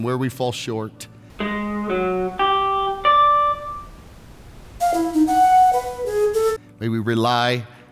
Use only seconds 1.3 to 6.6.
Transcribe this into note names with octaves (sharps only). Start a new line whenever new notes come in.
G#3
F#3
G4
D5
F5
E4
D#4
F#5
B4
G#4
A4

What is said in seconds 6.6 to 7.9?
may we rely